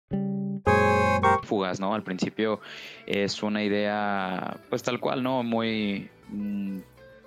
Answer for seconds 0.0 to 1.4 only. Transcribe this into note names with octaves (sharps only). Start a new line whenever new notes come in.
C#3 G3
F#2 A#2 G#3 G#4 C5 C#5 G#5
G4 A#4 C5 C#6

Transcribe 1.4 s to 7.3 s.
fugaz, ¿no? Al principio es una idea, pues tal cual, ¿no? Muy mm,